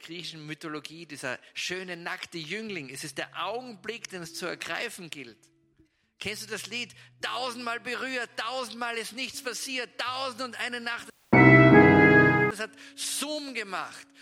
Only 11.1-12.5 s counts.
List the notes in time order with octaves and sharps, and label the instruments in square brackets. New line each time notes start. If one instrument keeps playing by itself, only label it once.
[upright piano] C2 C#7 [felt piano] C4 D#4 G4 [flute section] E5
[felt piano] G2 C3 D#3 [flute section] G#4